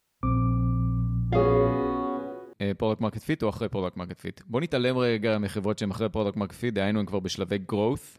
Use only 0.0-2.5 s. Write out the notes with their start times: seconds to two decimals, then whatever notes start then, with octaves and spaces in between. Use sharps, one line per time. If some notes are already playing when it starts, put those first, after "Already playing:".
0.23 A#1 C4 D6
1.32 B3 C#4 F4 F#4 G#4 C#5 F5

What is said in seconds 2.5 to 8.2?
product market fit או אחרי product market fit. בוא נתעלם רגע מחברות שהן אחרי product market fit, דהיינו הם כבר בשלבי growth.